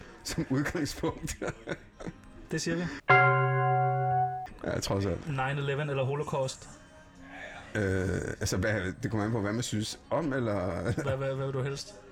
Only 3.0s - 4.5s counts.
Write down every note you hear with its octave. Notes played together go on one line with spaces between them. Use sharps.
C3 G4 C#5 F#5 C6 F6 C7